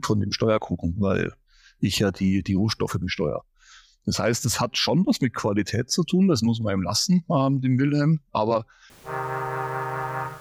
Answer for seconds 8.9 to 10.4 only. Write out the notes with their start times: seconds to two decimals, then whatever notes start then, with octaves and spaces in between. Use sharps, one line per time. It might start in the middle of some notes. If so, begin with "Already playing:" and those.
9.05 C3 D#3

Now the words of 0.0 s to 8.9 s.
von dem Steuerkuchen, weil ich ja die, die Rohstoffe besteuere. Das heißt, es hat schon was mit Qualität zu tun, das muss man ihm lassen, ähm, dem Wilhelm. Aber